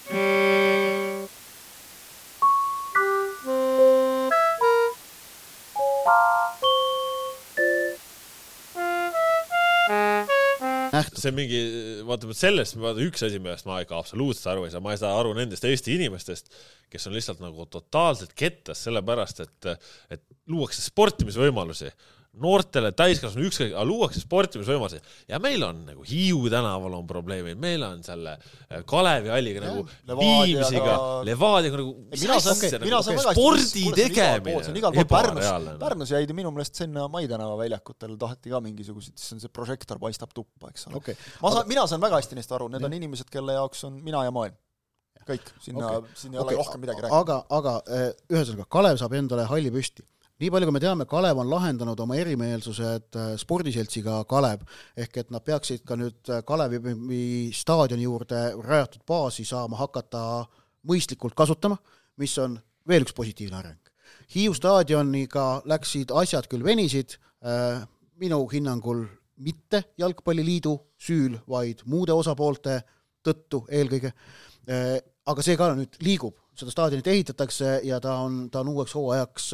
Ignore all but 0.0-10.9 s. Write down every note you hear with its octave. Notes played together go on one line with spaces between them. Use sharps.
G3 C#5
C#6
G4 D6 F#6 B6
C4
C5
E5 G#6
A#4 B5
C#5 G#5
F5 A5 A#5 C6 D6 F6
C5 C#6 G7
F4 C5 D5 A6
F4
E5
F5
G#3
C#5
C4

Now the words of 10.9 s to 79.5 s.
nähtud. see mingi, vaata, sellest, vaata üks asi, millest ma ikka absoluutselt aru ei saa, ma ei saa aru nendest Eesti inimestest, kes on lihtsalt nagu totaalselt kettas, sellepärast et, et luuakse sportimisvõimalusi noortele täiskasvanu ükskõik, aga luuakse sportimisvõimalusi ja meil on nagu Hiiu tänaval on probleemid, meil on selle äh, Kalevi halliga nagu Viimsiga, Levadiaga nagu. mina saan, mina nagu saan väga spordi tegemine. see on igal pool Pärnus, Pärnus jäid ju minu meelest sinna Mai tänava väljakutel taheti ka mingisuguseid, siis on see prožektor paistab tuppa, eks ole okay.. ma saan, mina saan väga hästi neist aru, need on inimesed, kelle jaoks on mina ja maailm kõik, sinna okay., siin ei okay. ole rohkem midagi rääkida. aga, aga äh, ühesõnaga, Kalev saab endale halli püsti nii palju, kui me teame, Kalev on lahendanud oma erimeelsused äh, spordiseltsiga Kalev, ehk et nad peaksid ka nüüd äh, Kalevi staadioni juurde rajatud baasi saama hakata mõistlikult kasutama, mis on veel üks positiivne areng. Hiiu staadioniga läksid asjad küll venisid, äh, minu hinnangul mitte Jalgpalliliidu süül, vaid muude osapoolte tõttu eelkõige, aga see ka nüüd liigub seda staadionit ehitatakse ja ta on, ta on uueks hooajaks